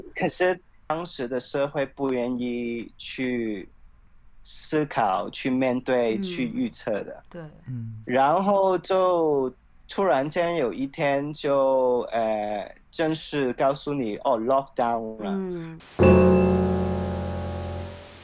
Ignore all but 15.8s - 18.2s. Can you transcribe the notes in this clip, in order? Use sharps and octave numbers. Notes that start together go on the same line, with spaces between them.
F1 F#3 F#4 C5 E7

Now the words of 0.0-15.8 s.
可是当时的社会不愿意去思考、去面对、去预测的。对，嗯。然后就 突然间有一天就呃正式告诉你哦，lockdown 了。嗯。